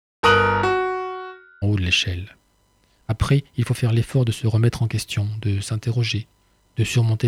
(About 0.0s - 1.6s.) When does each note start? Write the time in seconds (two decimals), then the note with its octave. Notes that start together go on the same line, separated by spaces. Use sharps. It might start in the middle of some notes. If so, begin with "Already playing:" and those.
0.23 G1 A#4 A#5 D#6 F#6 F#7
0.63 F#4